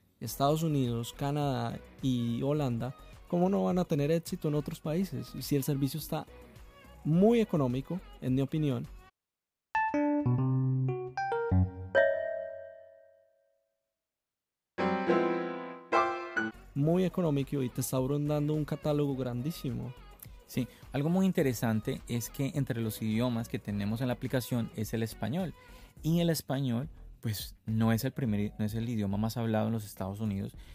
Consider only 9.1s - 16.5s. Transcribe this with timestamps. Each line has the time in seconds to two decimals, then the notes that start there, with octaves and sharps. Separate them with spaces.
9.75 A5
9.94 D4
10.26 B2
10.38 C3
10.89 F#4
11.17 G5
11.32 A#4
11.52 F#2
11.95 C#5 D#5 E5
14.78 F#3 G3 C4
15.07 F3 G#3 B3 C4 E4
15.92 F4 C5 E5 G5 C6 D6
16.36 A2 F#6